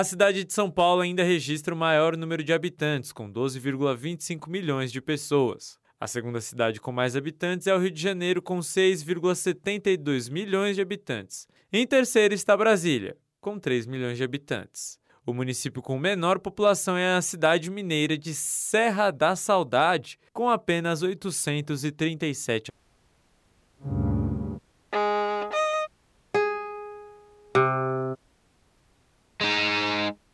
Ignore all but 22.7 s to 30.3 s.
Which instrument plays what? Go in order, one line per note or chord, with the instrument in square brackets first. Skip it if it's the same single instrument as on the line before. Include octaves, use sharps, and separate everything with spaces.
[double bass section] D2 G2 A#2 C#3
[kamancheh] G#3
D#5
[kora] G#4
C3
[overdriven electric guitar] G#3 D#4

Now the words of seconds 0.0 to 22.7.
cidade de São Paulo ainda registra o maior número de habitantes, com 12,25 milhões de pessoas. A segunda cidade com mais habitantes é o Rio de Janeiro, com 6,72 milhões de habitantes. Em terceiro está Brasília, com 3 milhões de habitantes. O município com menor população é a cidade mineira de Serra da Saudade, com apenas 837